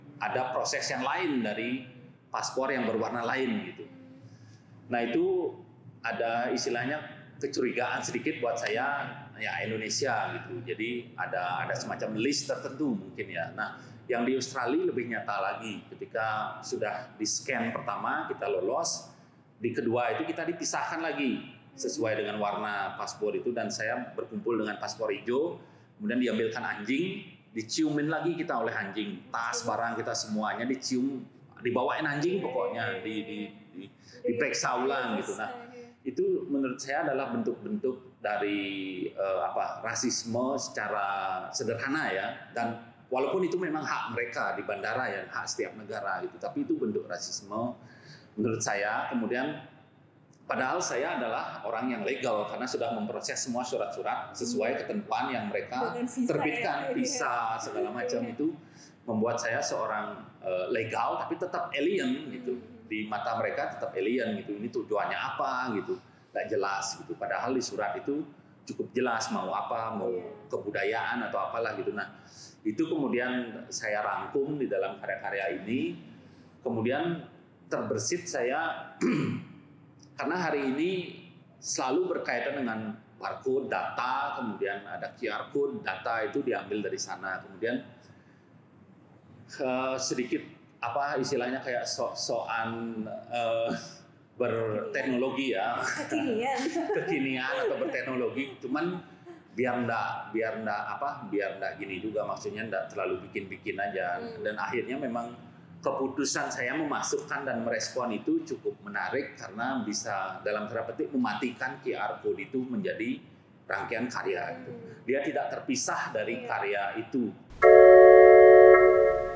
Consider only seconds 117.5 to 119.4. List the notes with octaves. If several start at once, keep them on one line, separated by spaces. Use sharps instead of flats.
F#4 A4 C#5 D#5 F5